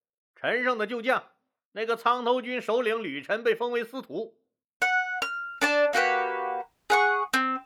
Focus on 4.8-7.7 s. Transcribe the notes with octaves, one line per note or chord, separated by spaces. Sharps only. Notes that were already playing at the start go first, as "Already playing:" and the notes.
F#5
F6
D4 D5 A5
A#3 F#4 G4 B4
G#4 F#5 C#6
C4